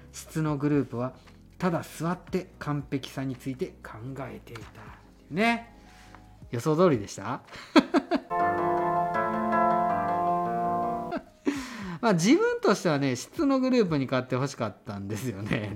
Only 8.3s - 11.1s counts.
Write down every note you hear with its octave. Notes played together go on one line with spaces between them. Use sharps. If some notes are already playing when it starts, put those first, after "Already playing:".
Already playing: F3 A4
G2 F4
E3
F3
F3
A2 E4
F3
F3 E4
F3
G2 G4
F3
F3
A#2
G2
E3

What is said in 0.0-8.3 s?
質のグループはただ座って完璧さについて考えていた。ね。予想通りでした？